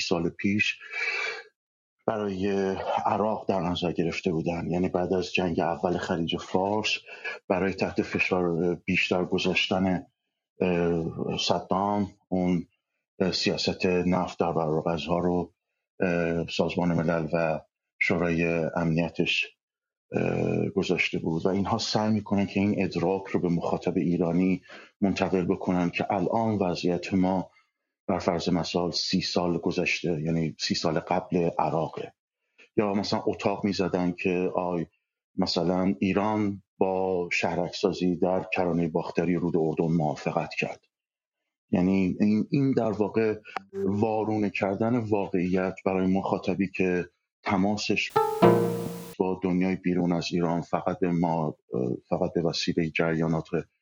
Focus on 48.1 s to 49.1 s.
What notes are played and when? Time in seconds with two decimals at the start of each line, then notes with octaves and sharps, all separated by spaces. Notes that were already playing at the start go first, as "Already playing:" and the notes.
48.16 G#4 A4
48.42 A#2 F3 G#3 A#3 E4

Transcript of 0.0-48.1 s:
سال پیش برای عراق در نظر گرفته بودن. یعنی بعد از جنگ اول خلیج فارس برای تحت فشار بیشتر گذاشتن صدام اون سیاست نفت در برابر رو سازمان ملل و شورای امنیتش گذاشته بود. و اینها سعی می‌کنن که این ادراک رو به مخاطب ایرانی منتقل بکنن که الان وضعیت ما بر فرض مثال سی سال گذشته یعنی سی سال قبل عراقه. یا مثلا اتاق می‌زدن که آی مثلا ایران با شهرکسازی در کرانه باختری رود اردن موافقت کرد. یعنی این, در واقع وارونه کردن واقعیت برای مخاطبی که تماسش